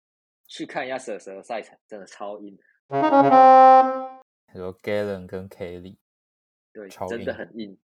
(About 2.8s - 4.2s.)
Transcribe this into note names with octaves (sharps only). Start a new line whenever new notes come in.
C#3
D#4
C#4
C#3
C4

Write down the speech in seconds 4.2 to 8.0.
还有 Galen 跟 Kelly。对，真的很硬，